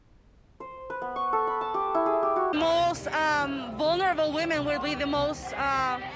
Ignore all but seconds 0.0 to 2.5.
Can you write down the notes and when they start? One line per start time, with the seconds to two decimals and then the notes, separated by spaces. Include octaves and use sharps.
0.60 C5
0.90 B4
1.02 B3
1.16 C#6
1.33 A4
1.47 B5
1.61 A5
1.74 G4
1.95 E4
2.06 G#4
2.23 G4
2.36 F#4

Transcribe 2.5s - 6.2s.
most um, vulnerable women will be the most uh,